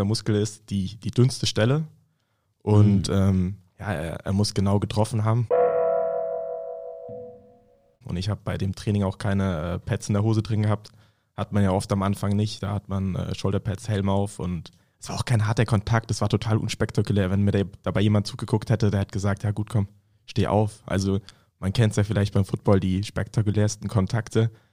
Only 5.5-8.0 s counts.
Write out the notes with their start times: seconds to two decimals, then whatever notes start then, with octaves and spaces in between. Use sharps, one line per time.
5.51 B4 C#5 E5 F5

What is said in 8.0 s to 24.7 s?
Und ich habe bei dem Training auch keine äh, Pads in der Hose drin gehabt. Hat man ja oft am Anfang nicht. Da hat man äh, Shoulderpads, Helm auf und es war auch kein harter Kontakt. Es war total unspektakulär. Wenn mir da, dabei jemand zugeguckt hätte, der hat gesagt, ja gut, komm, steh auf. Also man kennt es ja vielleicht beim Football, die spektakulärsten Kontakte.